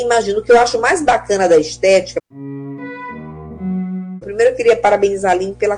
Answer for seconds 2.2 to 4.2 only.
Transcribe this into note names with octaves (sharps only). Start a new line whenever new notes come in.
C#3
B4
D#2
F#3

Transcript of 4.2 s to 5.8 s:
primeiro eu queria parabenizar a Aline pela